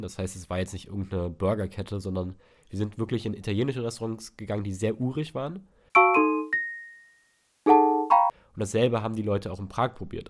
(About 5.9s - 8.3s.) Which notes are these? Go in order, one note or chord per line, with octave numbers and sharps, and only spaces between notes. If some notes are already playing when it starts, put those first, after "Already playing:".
F#4 F5 A5 C#6 E6 D7
D#4 A4 C6 D#7
A#6
D#4 G#4 A4 F#5 A5
F5 G5 A#5 B5 C#6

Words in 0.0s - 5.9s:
Das heißt, es war jetzt nicht irgendeine Burgerkette, sondern wir sind wirklich in italienische Restaurants gegangen, die sehr urig waren.